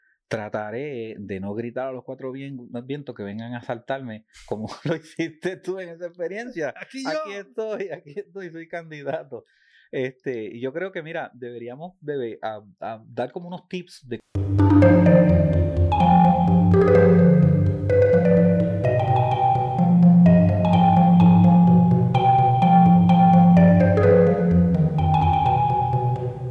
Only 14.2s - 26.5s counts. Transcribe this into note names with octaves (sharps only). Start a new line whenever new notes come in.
G2
G2 D4
D#4
F3 C5
D#3 D5
F2
F2
F2
G#5
F3 G5
F3
G2
G2 G4
G#4
B4
F3 C5
D3
G2
G2
G#2 B4
B4
F3 B4
D5
G#2
G#2
B2 D#5
G5
B2
G#5
B2 G5
B2
F3
F3
G2 D#5
F3
G#5
G#2 G5
F3
G#2 G#5
F3
B2
B2
B2 G5
B2
F3 G5
G#2
F3 G5
F3
G2 D5
G2 C5
G#4
F3 B4
F3
F2
D#3
F2 G5
G#5
F2 G5
G5
B2 G#5
B2
B2
B2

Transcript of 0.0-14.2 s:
trataré de no gritar a los cuatro vien- vientos que vengan a asaltarme como lo hiciste tú en esa experiencia. Aquí Aquí estoy, aquí estoy, soy candidato. Este, y yo creo que, mira, deberíamos debe, a- a dar como unos tips de